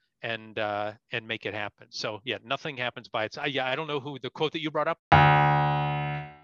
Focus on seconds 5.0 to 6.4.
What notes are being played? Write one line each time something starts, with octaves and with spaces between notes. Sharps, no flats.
D2